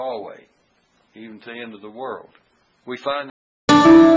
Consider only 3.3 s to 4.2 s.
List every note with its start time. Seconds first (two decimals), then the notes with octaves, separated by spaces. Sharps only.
3.69 D4
3.85 E4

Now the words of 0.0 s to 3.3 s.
always, even to the end of the world. We find